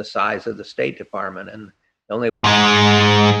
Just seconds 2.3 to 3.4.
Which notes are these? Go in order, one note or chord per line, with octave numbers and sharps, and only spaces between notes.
G#2 G#3